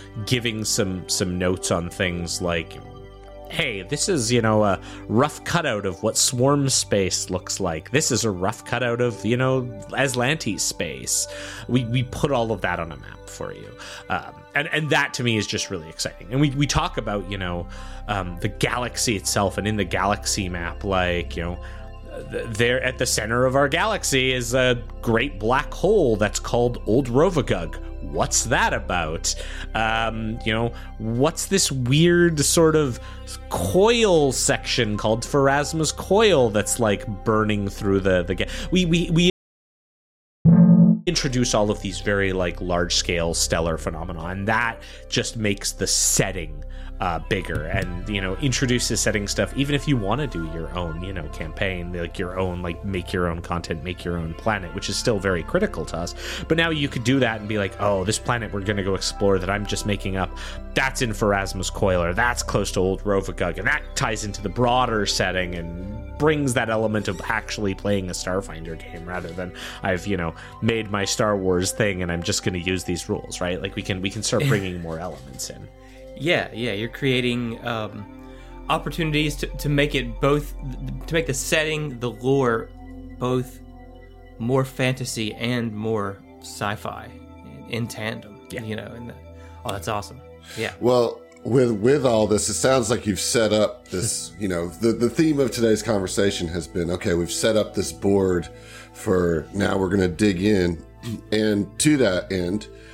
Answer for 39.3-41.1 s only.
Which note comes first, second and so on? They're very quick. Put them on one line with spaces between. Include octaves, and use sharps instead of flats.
E3 A3 F3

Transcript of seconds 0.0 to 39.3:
giving some some notes on things like hey, this is, you know, a rough cutout of what swarm space looks like. This is a rough cutout of, you know, Azlanti space. We, we put all of that on a map for you. Um, and, and that to me is just really exciting. And we, we talk about, you know, um, the galaxy itself and in the galaxy map, like, you know, there at the center of our galaxy is a great black hole that's called Old Rovagug. What's that about? Um, you know, what's this weird sort of coil section called Pharasma's coil that's like burning through the the ga- we we we